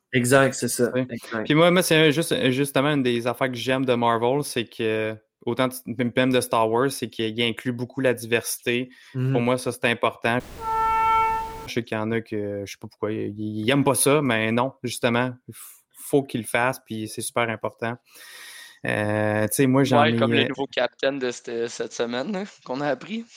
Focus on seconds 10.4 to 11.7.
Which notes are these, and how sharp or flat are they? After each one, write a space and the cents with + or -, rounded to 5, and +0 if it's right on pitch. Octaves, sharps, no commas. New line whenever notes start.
A4 +25